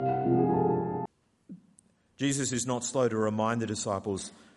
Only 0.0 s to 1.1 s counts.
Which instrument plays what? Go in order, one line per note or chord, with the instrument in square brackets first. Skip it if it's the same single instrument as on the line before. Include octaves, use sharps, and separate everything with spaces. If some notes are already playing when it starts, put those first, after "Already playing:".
Already playing: [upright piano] C2 F5
F#5
C3 F3 G#3
G#4 G#5
G#5
A4 A5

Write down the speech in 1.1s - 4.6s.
Jesus is not slow to remind the disciples